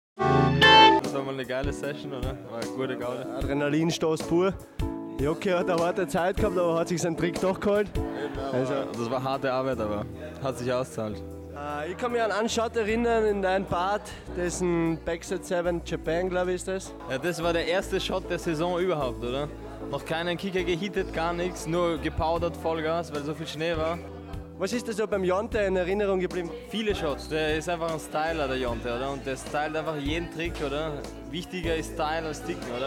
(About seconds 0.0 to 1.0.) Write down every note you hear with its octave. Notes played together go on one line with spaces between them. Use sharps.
E2 C#3 A3 F#4 G4 A5
C#4 E4 G4 A4 C5 D#5 A5 C6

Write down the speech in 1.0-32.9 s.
Das war mal eine geile Session, oder? War eine gute Gaude. Adrenalinstoß pur. Jockey hat eine harte Zeit gehabt, aber hat sich seinen Trick doch geholt. Also, das war harte Arbeit, aber hat sich ausgezahlt. Äh, ich kann mich an einen Shot erinnern in deinem Part, dessen Backside 7 Japan, glaube ich, ist das. Ja, das war der erste Shot der Saison überhaupt, oder? Noch keinen Kicker gehittet, gar nichts, nur gepowdert Vollgas, weil so viel Schnee war. Was ist da so beim Jonte in Erinnerung geblieben? Viele Shots, der ist einfach ein Styler, der Jonte, oder? Und der stylt einfach jeden Trick, oder? Wichtiger ist Style als Ticken, oder?